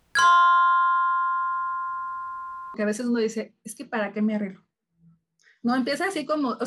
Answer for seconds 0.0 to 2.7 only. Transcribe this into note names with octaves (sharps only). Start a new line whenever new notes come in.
C6 F6 G#6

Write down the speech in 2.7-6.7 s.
que a veces uno dice, es que ¿para qué me arreglo? No, empieza así como, o